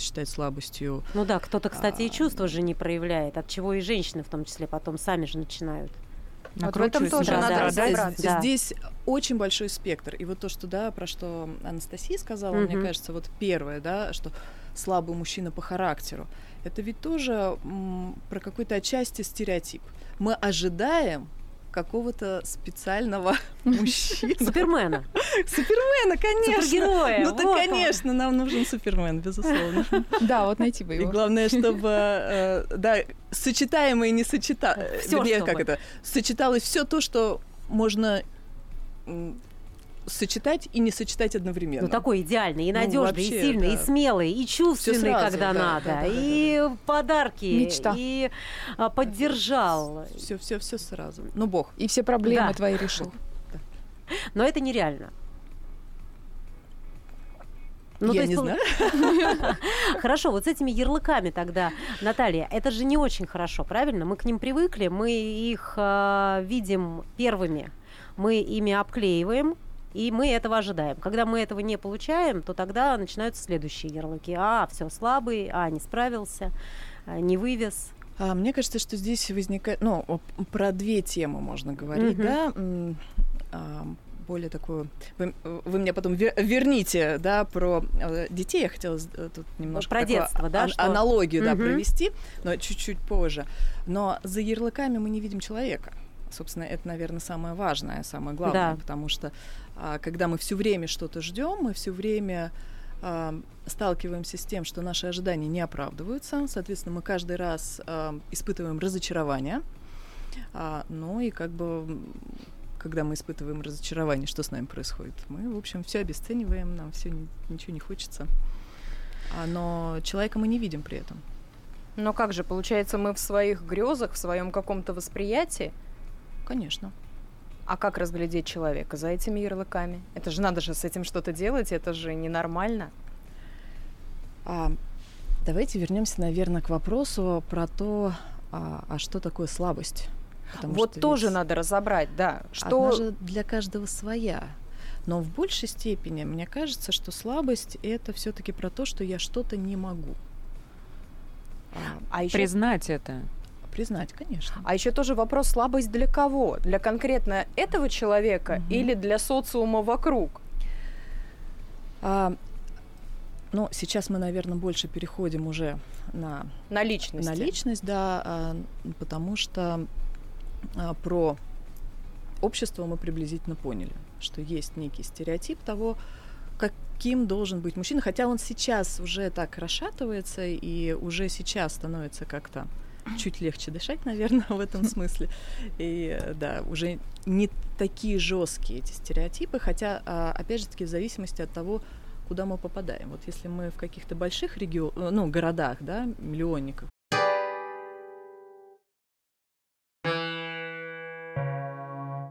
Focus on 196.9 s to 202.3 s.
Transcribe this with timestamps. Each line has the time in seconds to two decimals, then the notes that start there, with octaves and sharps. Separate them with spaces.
197.12 G4 G#4 B4 D5
200.04 E3
201.36 C#3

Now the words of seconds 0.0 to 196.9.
считать слабостью... Ну да, кто-то, кстати, и А, чувства же не проявляет, от чего и женщины в том числе потом сами же начинают. Вот в этом тоже Да, надо да, разобраться. да. Здесь очень большой спектр. И вот то, что, да, про что Анастасия сказала, мне Мгм. кажется, вот первое, да, что слабый мужчина по характеру, это ведь тоже м, про какой-то отчасти стереотип. Мы ожидаем какого-то специального мужчину. Супермена, Супермена, конечно. супергероя. Ну он. конечно, нам нужен Супермен, безусловно. Да, вот найти бы И его. главное, чтобы, э, да, сочетаемое и не сочета... Всё, Вернее, чтобы. как это? Сочеталось все то, что можно сочетать и не сочетать одновременно. Ну, такой идеальный, и Ну, надежный, вообще, и сильный, и да. смелый, и чувственный, сразу, когда да, надо, да, да, да, и подарки, Мечта. и а, поддержал. Все, все, все сразу. Ну, Бог. И все проблемы Да. твои решил. Но это нереально. Ну, Я то есть, не знаю. Хорошо, вот с этими ярлыками тогда, Наталья, это же не очень хорошо, правильно? Мы к ним привыкли, мы их э, видим первыми, мы ими обклеиваем, И мы этого ожидаем. Когда мы этого не получаем, то тогда начинаются следующие ярлыки. А, все, слабый, а, не справился, а, не вывез. А, мне кажется, что здесь возникает, ну, про две темы можно говорить, Мгм. да, а, более такую, вы, вы меня потом вер- верните, да, про э, детей, я хотела э, тут немножко Про детство, да, ан- что- аналогию, да, Мгм. провести, но чуть-чуть позже. Но за ярлыками мы не видим человека. Собственно, это, наверное, самое важное, самое главное, Да. потому что а, когда мы все время что-то ждем, мы все время сталкиваемся с тем, что наши ожидания не оправдываются. Соответственно, мы каждый раз испытываем разочарование. А, ну и как бы когда мы испытываем разочарование, что с нами происходит? Мы, в общем, все обесцениваем, нам все ничего не хочется. А, но человека мы не видим при этом. Но как же, получается, мы в своих грезах, в своем каком-то восприятии, Конечно. а как разглядеть человека за этими ярлыками? Это же надо же с этим что-то делать, это же ненормально. А, давайте вернемся, наверное, к вопросу про то, а, а что такое слабость. Потому вот что тоже ведь надо разобрать, да. Что Она же для каждого своя. Но в большей степени мне кажется, что слабость это все-таки про то, что я что-то не могу. А, А еще, Признать это. Признать, конечно. а еще тоже вопрос слабость для кого? Для конкретно этого человека Мгм. или для социума вокруг? А, но сейчас мы, наверное, больше переходим уже на На личности. На личность, да, а, потому что а, про общество мы приблизительно поняли, что есть некий стереотип того, каким должен быть мужчина, хотя он сейчас уже так расшатывается и уже сейчас становится как-то чуть легче дышать, наверное, в этом смысле. И э, да, уже не такие жесткие эти стереотипы, хотя, а, опять же таки, в зависимости от того, куда мы попадаем. Вот если мы в каких-то больших регионах, ну, городах, да, миллионниках,